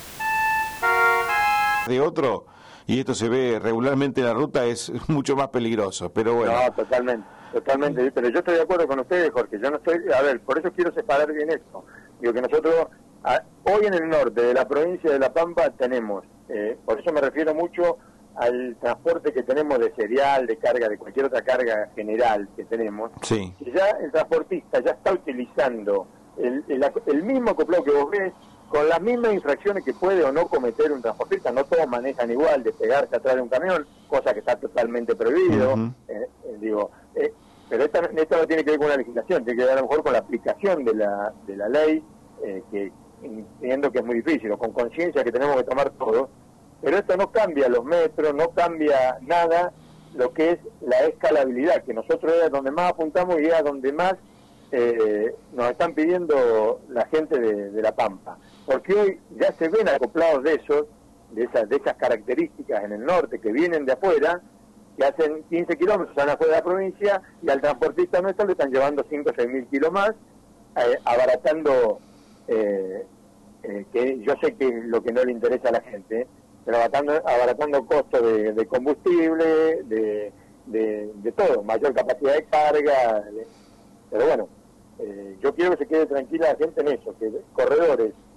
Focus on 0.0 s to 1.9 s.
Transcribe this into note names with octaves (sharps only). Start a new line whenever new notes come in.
A5
F#4 A#4 F5
G#5 C6 E6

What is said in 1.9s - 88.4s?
de otro, y esto se ve regularmente en la ruta, es mucho más peligroso, pero bueno. No, totalmente, totalmente, pero yo estoy de acuerdo con ustedes, Jorge, yo no estoy, a ver, por eso quiero separar bien esto Digo que nosotros, hoy en el norte de la provincia de La Pampa tenemos, eh, por eso me refiero mucho al transporte que tenemos de cereal, de carga, de cualquier otra carga general que tenemos, sí. que ya el transportista ya está utilizando el, el, mismo acoplado que vos ves, con las mismas infracciones que puede o no cometer un transportista, no todos manejan igual, de pegarse atrás de un camión, cosa que está totalmente prohibido, eh, eh, digo, pero esta, esto no tiene que ver con la legislación, tiene que ver a lo mejor con la aplicación de la, de la ley, eh, que entiendo que es muy difícil, o con conciencia que tenemos que tomar todo, pero esto no cambia los metros, no cambia nada lo que es la escalabilidad, que nosotros es donde más apuntamos y es donde más eh, nos están pidiendo la gente de, La Pampa, porque hoy ya se ven acoplados de esos, de esas, de esas características en el norte que vienen de afuera, que hacen 15 kilómetros, están afuera de la provincia, y al transportista nuestro le están llevando 5 o 6 mil kilos más, eh, abaratando, eh, eh, que yo sé que es lo que no le interesa a la gente, pero abaratando, costos de, combustible, de, de, todo, mayor capacidad de carga, pero bueno, yo quiero que se quede tranquila la gente en eso, que corredores